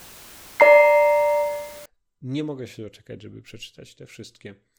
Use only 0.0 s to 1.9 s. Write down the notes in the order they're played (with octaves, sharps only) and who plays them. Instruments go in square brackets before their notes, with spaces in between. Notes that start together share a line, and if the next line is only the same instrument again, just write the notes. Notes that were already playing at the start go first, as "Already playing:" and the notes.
[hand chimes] D5 A#5 C7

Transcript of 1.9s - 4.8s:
Nie mogę się doczekać, żeby przeczytać te wszystkie